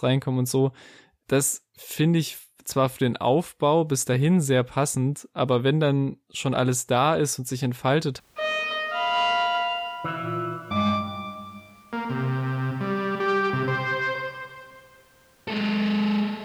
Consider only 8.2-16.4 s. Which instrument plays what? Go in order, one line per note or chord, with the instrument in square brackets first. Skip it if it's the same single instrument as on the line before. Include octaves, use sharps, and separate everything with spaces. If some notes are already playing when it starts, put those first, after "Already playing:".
[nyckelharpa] D#5
F5 B5
[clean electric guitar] E3 E4
[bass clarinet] A#2
[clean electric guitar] G2 [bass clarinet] G#3 [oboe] D6
[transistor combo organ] A#3
C3
G3
G4
C3
C5
[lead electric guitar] G#3 A4